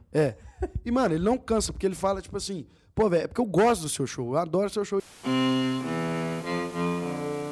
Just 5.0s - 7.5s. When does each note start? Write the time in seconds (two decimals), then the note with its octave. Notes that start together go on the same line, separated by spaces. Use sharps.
5.24 C3 C4
5.85 E2 E3
6.44 F2 F3
6.74 F2 F3
7.05 D3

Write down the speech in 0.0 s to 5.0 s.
É. E, mano, ele não cansa, porque ele fala, tipo assim, pô, velho, é porque eu gosto do seu show, eu adoro seu show.